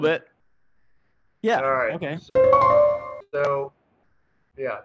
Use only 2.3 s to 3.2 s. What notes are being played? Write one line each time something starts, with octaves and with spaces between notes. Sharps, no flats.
C5
C#5
C#6
C6
D5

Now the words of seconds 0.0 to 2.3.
bit. Yeah. All right. Okay.